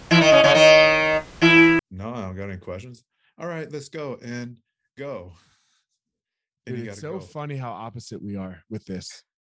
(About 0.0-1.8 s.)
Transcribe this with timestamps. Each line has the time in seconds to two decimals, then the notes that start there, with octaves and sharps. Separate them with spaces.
0.11 E3 E4
0.21 D#3 D#4
0.32 C#3 C#4
0.44 C#3 C#4
0.54 D#3 D#4
1.41 E3 E4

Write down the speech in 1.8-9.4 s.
No, I don't got any questions. All right, let's go and go. And Dude, it's so go. funny how opposite we are with this.